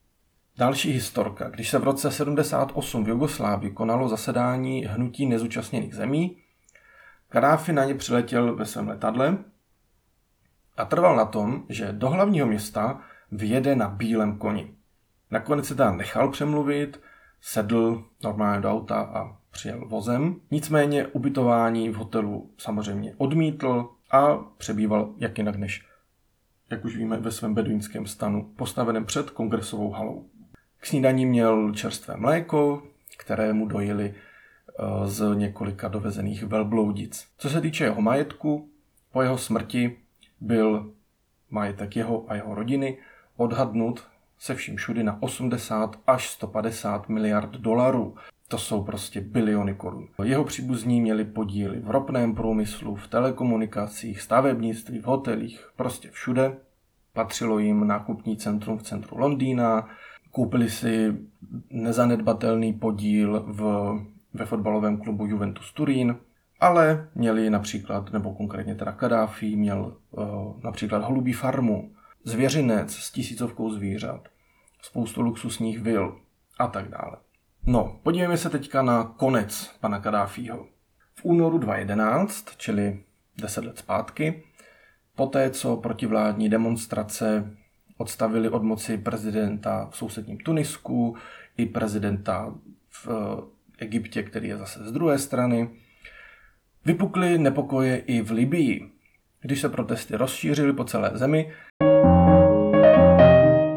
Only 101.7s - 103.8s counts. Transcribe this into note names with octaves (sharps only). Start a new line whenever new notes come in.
D#3 C#5
F2
D#3 C#5
G#3
D#3 C#5
D#5
F2 C#5
C3 D#5
D#3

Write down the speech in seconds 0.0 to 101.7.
Další historka. Když se v roce 78 v Jugoslávii konalo zasedání hnutí nezúčastněných zemí, Kadáfi na ně přiletěl ve svém letadle a trval na tom, že do hlavního města vjede na bílém koni. Nakonec se tam nechal přemluvit, sedl normálně do auta a přijel vozem. Nicméně ubytování v hotelu samozřejmě odmítl a přebýval jak jinak než, jak už víme, ve svém beduínském stanu, postaveném před kongresovou halou. K snídaní měl čerstvé mléko, které mu dojili z několika dovezených velbloudic. Co se týče jeho majetku, po jeho smrti byl majetek jeho a jeho rodiny odhadnut se vším všudy na 80 až 150 miliard dolarů. To jsou prostě biliony korun. Jeho příbuzní měli podíly v ropném průmyslu, v telekomunikacích, stavebnictví, v hotelích, prostě všude. Patřilo jim nákupní centrum v centru Londýna, koupili si nezanedbatelný podíl v, ve fotbalovém klubu Juventus Turín, ale měli například, nebo konkrétně teda Kadáfi, měl uh, například holubí farmu, zvěřinec s tisícovkou zvířat, spoustu luxusních vil a tak dále. No, podívejme se teďka na konec pana Kadáfího. V únoru 2011, čili 10 let zpátky, poté co protivládní demonstrace odstavili od moci prezidenta v sousedním Tunisku i prezidenta v eh, Egyptě, který je zase z druhé strany, vypukly nepokoje i v Libii. Když se protesty rozšířily po celé zemi,